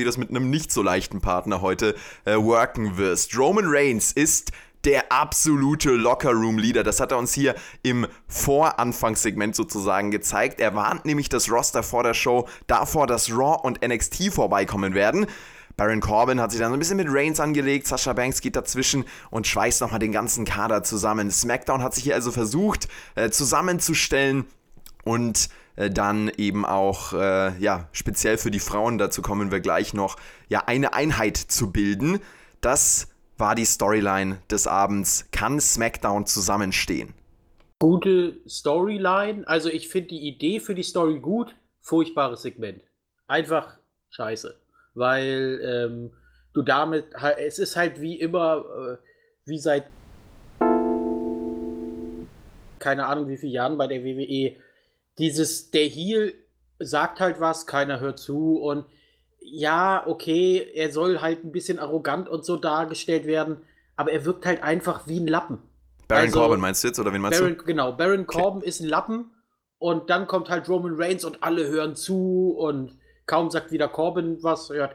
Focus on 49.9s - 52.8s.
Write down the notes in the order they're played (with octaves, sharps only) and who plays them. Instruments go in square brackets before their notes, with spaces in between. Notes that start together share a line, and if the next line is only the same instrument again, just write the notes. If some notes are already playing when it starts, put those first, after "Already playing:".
[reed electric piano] B3 E4 F4 A4